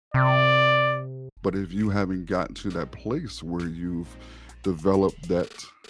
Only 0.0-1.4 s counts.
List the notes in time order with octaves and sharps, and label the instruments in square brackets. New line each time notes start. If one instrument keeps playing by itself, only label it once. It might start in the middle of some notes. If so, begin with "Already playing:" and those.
[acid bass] C3 [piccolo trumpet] D5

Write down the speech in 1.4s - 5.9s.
But if you haven't gotten to that place where you've developed that